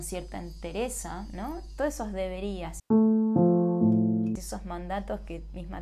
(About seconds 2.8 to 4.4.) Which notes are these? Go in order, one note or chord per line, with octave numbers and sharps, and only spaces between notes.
A3
F3
A2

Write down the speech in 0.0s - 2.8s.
cierta entereza, ¿no? Todos esos deberías